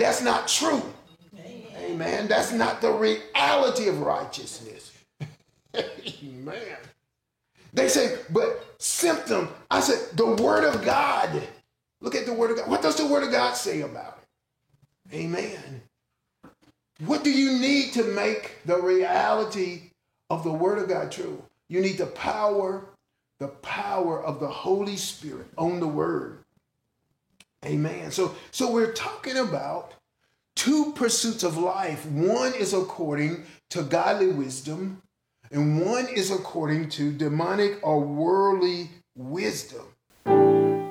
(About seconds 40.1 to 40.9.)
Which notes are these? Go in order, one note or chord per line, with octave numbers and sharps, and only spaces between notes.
A2 E3 G3 D4 G4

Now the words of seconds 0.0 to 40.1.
That's not true. Amen. Amen. That's not the reality of righteousness. Amen. They say, But symptom, I said, The word of God. Look at the word of God. What does the word of God say about it? Amen. What do you need to make the reality of the Word of God true? You need the power, the power of the Holy Spirit on the Word. Amen. So, so we're talking about two pursuits of life. One is according to godly wisdom, and one is according to demonic or worldly wisdom.